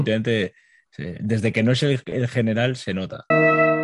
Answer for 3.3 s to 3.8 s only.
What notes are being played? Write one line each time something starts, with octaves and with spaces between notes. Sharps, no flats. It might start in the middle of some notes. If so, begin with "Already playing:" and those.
Already playing: D#3 A#3 D#4 A#4 E5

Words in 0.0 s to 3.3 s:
últimamente, eh, desde que no es el, el general, se nota.